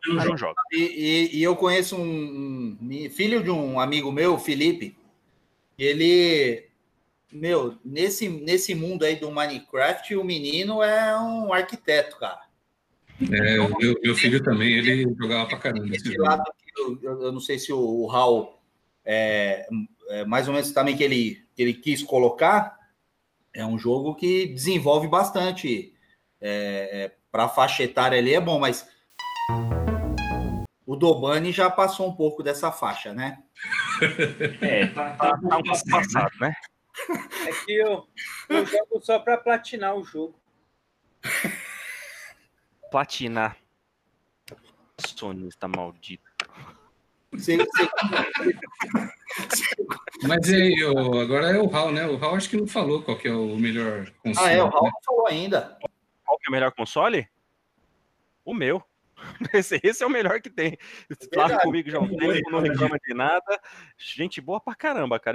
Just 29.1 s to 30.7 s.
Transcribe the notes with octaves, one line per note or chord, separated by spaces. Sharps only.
B5
A#5
A#2
E2
A3
B1
G#5
B1
G1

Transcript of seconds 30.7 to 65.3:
o Dobani já passou um pouco dessa faixa, né? É, tá, tá, tá um pouco passado, né? É que eu, eu jogo só pra platinar o jogo. Platinar. Sonista maldito. Você- você- Mas e aí, o- agora é o Raul, né? O Raul acho que não falou qual que é o melhor console. ah, é, o Raul né? não falou ainda. Qual que é o melhor console? O meu. Esse, esse é o melhor que tem. Lá Verdade. comigo já há um tempo, não reclama de nada. Gente boa pra caramba, cara.